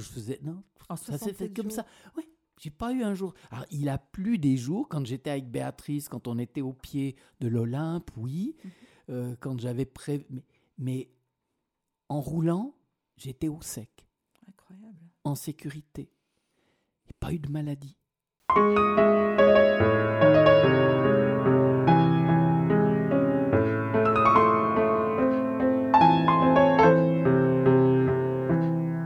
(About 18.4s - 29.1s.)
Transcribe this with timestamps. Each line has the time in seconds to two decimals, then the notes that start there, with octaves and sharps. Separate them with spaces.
18.50 C6
18.56 G#3 C#6
18.76 D#6
18.97 G#3 E5
19.38 G#3 C#5
19.47 D#5
19.55 C#5
19.80 A2
20.21 D#3 C#5
20.34 D#5
20.46 C#5
20.63 C3
21.04 G#3
21.46 C3
21.87 E3 G#5
22.29 E3
22.70 G#3
23.11 C#4
23.53 A2
23.94 A3
24.05 E6
24.16 D#6
24.25 C#6
24.35 A3 C6
24.76 A3
25.18 C4
25.60 C4
25.94 A5
26.01 E3 G#5
26.28 C6
26.42 C4
26.56 C#5
26.79 A4
26.83 E3 C5
27.25 C3
27.66 C3
28.08 C3
28.49 E3